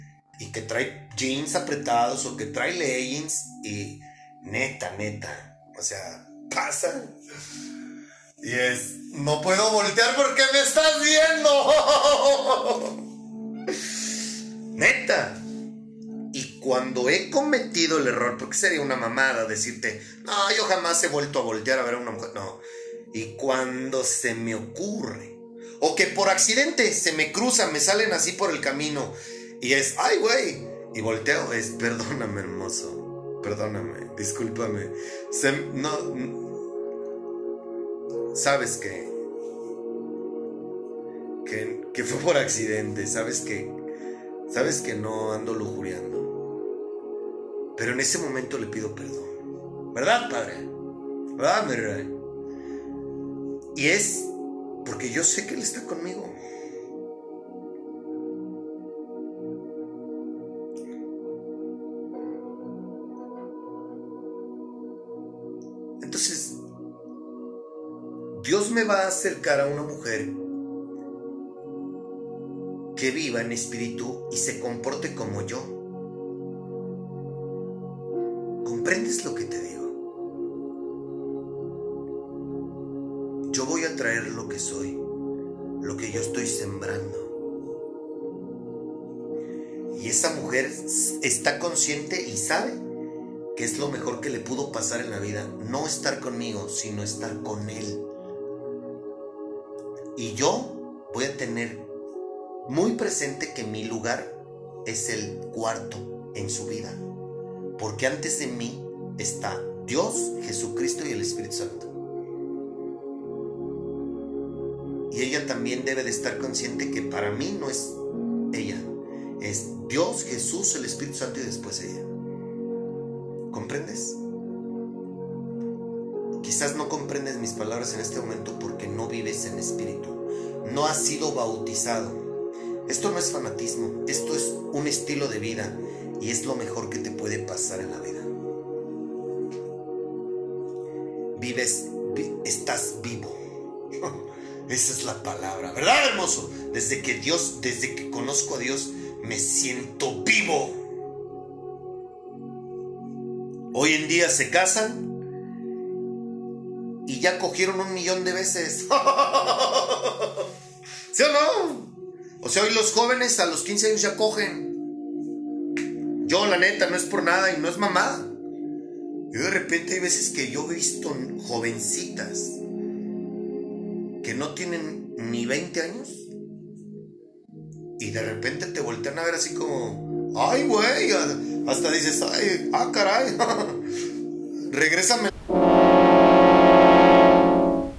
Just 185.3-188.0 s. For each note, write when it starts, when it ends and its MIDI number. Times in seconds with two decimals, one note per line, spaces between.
185.50 187.87 53
185.50 187.87 54
185.50 187.87 57
185.50 187.87 61
185.50 187.87 62
185.50 187.87 64